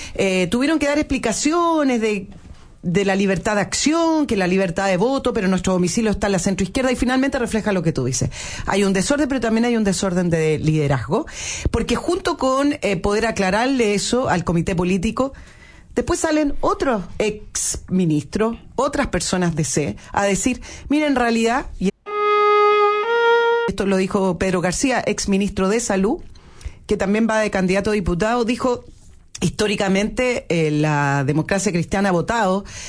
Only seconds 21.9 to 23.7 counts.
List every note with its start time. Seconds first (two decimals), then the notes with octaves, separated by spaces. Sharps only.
22.12 G#4
23.06 A#4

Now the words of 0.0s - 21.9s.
eh, tuvieron que dar explicaciones de de la libertad de acción, que la libertad de voto, pero nuestro domicilio está en la centroizquierda y finalmente refleja lo que tú dices. Hay un desorden, pero también hay un desorden de liderazgo, porque junto con eh, poder aclararle eso al comité político, Después salen otros ex ministros, otras personas de C, a decir, mira, en realidad, y